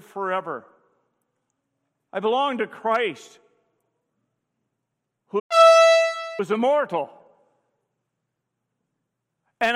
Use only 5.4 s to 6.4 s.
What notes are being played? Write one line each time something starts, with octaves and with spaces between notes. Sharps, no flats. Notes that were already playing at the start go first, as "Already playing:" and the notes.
E5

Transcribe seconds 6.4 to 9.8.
is immortal. And